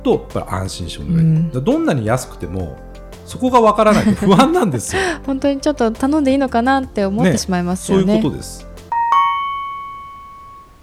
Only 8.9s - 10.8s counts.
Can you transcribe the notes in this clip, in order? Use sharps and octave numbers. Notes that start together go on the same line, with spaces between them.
A#5
C#6